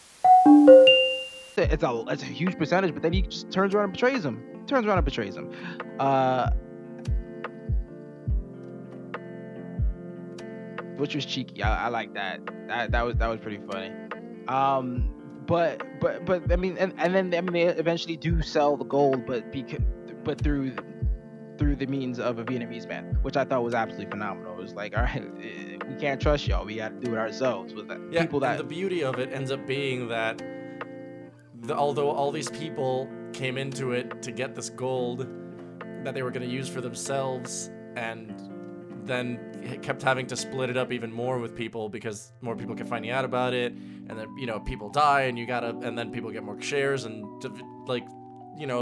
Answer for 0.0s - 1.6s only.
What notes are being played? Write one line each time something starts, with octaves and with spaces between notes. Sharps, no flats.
F#5
D4
C5
F7